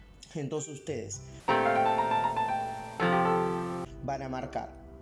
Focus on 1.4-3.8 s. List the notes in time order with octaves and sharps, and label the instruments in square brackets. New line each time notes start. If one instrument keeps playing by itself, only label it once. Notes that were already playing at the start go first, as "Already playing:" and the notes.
[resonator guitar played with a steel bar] A#2 A3 C4 G4 [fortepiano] A#5
[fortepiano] F5
G5
A5
A#5
A5
A#5
A5
G5
[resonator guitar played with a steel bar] F2 C3 F3 [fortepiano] A4
[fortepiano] G4
A4